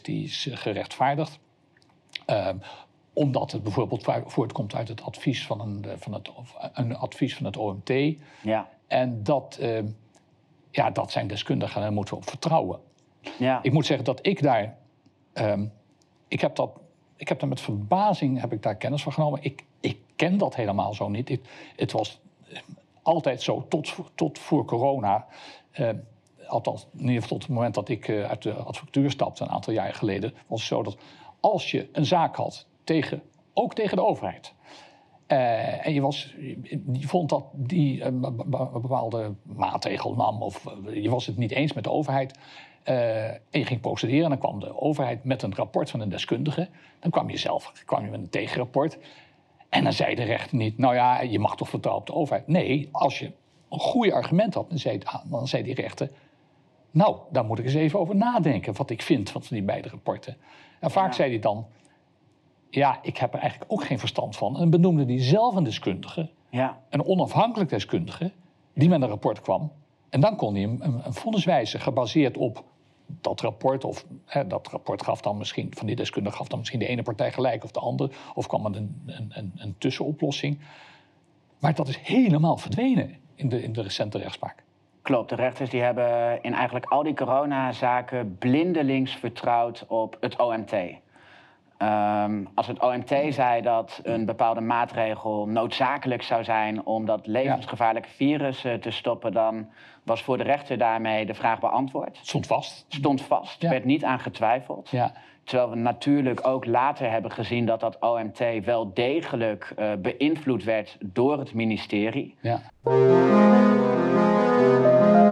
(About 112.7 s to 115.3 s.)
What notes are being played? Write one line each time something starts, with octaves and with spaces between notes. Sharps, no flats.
C3 A#4
F3
G#3
B3
C3
F3
G#3
B3
C3
F3
D#5
G#3
F5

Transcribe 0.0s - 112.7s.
die is gerechtvaardigd. Uh, omdat het bijvoorbeeld voortkomt uit het advies van een, van het, een advies van het OMT. Ja. En dat, uh, ja, dat zijn deskundigen, daar moeten we op vertrouwen. Ja. Ik moet zeggen dat ik daar um, ik heb dat ik heb daar met verbazing heb ik daar kennis van genomen. Ik, ik ken dat helemaal zo niet. Het, het was altijd zo, tot, tot voor corona. Eh, althans, in ieder geval tot het moment dat ik uh, uit de advocatuur stapte, een aantal jaar geleden, was het zo dat als je een zaak had tegen, ook tegen de overheid. Uh, en je, was, je vond dat die een bepaalde maatregel nam, of je was het niet eens met de overheid. Uh, en je ging procederen en dan kwam de overheid met een rapport van een deskundige. Dan kwam je zelf kwam je met een tegenrapport. En dan zei de rechter niet, nou ja, je mag toch vertrouwen op de overheid. Nee, als je een goede argument had, dan zei, dan zei die rechter... nou, daar moet ik eens even over nadenken wat ik vind van die beide rapporten. En vaak zei hij dan, ja, ik heb er eigenlijk ook geen verstand van. En benoemde die zelf een deskundige, ja. een onafhankelijk deskundige... die met een rapport kwam. En dan kon hij een, een, een vonnis wijzen, gebaseerd op dat rapport, of hè, dat rapport gaf dan misschien, van die deskundige gaf dan misschien de ene partij gelijk of de andere, of kwam er een, een, een tussenoplossing. Maar dat is helemaal verdwenen in de, in de recente rechtspraak. Klopt, de rechters die hebben in eigenlijk al die coronazaken blindelings vertrouwd op het OMT. Um, als het OMT zei dat een bepaalde maatregel noodzakelijk zou zijn om dat levensgevaarlijke virus uh, te stoppen, dan was voor de rechter daarmee de vraag beantwoord. Stond vast. Stond vast, ja. werd niet aan getwijfeld. Ja. Terwijl we natuurlijk ook later hebben gezien dat dat OMT wel degelijk uh, beïnvloed werd door het ministerie. Ja.